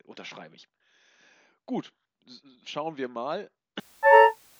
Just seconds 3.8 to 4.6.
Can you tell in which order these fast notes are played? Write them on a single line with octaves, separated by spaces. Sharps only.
A5 C#5 A#5 A4